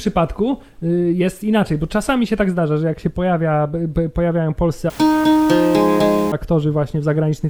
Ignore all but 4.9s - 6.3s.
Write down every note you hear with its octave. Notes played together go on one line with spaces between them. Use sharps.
D#4
D#4
F3
G#3
G#3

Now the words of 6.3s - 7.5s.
aktorzy właśnie w zagranicznym